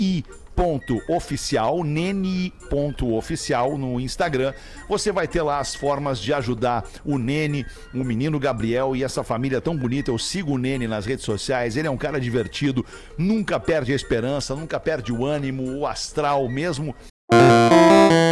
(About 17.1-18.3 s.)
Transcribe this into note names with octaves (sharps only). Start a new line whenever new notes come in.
A#2 F4
C3
A#2
F3 E4
G3
E3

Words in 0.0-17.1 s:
oficial, nene ponto oficial no Instagram. Você vai ter lá as formas de ajudar o Nene, o menino Gabriel e essa família tão bonita. Eu sigo o Nene nas redes sociais. Ele é um cara divertido, nunca perde a esperança, nunca perde o ânimo, o astral, mesmo